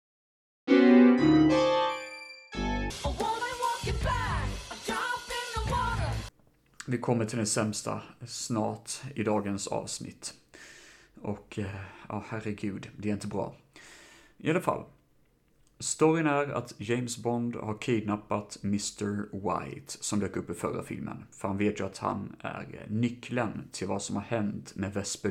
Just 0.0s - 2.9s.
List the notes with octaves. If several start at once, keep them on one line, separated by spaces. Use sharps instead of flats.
B3 C#4 F#4 G4 B4 C5
D2 A#2 D#4 B5
C5 D5 D#5 G#5 A5 C#6
D7
G1 A4 G#5